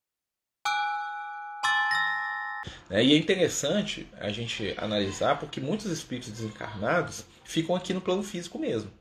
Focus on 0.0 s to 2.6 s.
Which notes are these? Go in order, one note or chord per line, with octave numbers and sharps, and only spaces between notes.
G#5 D6 E6 F#6 D7
G#5 A5 C6 D6 E6 A6
E6 A6 A#6